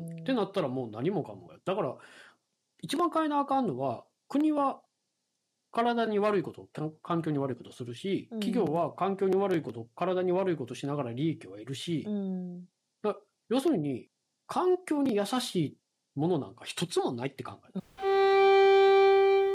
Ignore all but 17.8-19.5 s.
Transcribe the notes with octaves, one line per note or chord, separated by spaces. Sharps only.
G4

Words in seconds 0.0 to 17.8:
ん。ってなったらもう何もかもや。だから、一番変えなあかんのは、国は体に悪いこと、環境に悪いことするし、うん企業は環境に悪いこと、体に悪いことしながら利益を得るし、うん。要するに、環境に優しいものなんか一つもないって考えた。